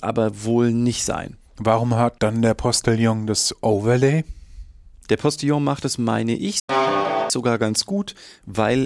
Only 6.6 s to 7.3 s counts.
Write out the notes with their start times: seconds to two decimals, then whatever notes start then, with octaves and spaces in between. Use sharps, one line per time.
6.69 C3
6.87 G2
7.05 A2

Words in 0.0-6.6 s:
aber wohl nicht sein. Warum hat dann der Postillon das Overlay? Der Postillon macht es, meine ich,